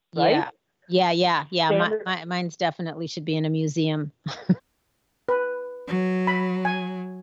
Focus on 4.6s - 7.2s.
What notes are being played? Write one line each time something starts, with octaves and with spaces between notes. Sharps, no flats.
B4
F#3
B5
G#5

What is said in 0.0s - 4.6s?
right? Yeah. Yeah, yeah, yeah. My, Standard- my, mine's definitely should be in a museum.